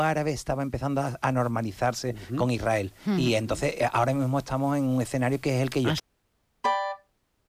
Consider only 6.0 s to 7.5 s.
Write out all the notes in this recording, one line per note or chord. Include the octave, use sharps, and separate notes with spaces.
D5 G5 B5